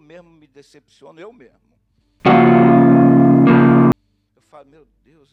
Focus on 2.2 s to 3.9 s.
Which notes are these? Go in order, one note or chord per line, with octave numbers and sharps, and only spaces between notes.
C#3 F3 A#3 C#4 F4 F#4 F#5
C#3 F3 A#3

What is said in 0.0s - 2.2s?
mesmo me decepciono, eu mesmo.